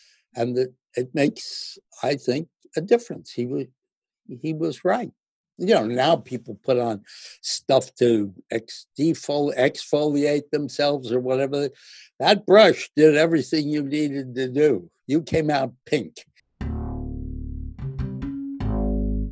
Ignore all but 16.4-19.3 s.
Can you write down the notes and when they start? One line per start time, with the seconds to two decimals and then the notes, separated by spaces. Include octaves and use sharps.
16.61 D1
17.79 G#2 C3
17.99 C3 G3
18.22 C#4
18.60 G#1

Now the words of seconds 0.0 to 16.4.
and the, it makes, I think, a difference. He was he was right. You know, now people put on stuff to ex- defol- exfoliate themselves or whatever. That brush did everything you needed to do you came out pink